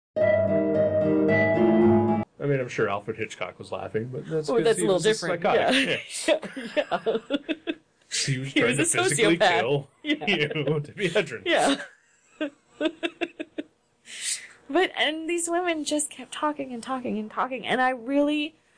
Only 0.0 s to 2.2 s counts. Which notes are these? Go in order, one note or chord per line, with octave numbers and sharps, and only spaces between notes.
D#5
G2 E5
D#3 G3
G2 D#5
D#3 G3
G#2 E5
E3 A3 D4 F4
G#2
E3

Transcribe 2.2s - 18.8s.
I mean, I'm sure Alfred Hitchcock was laughing, but that's oh, Well, 'cause that's a little different. psychotic. Yeah. Yeah. He was He trying was to physically sociopath. kill Yeah. you to be Hedren. yeah. but, and these women just kept talking and talking and talking, and I really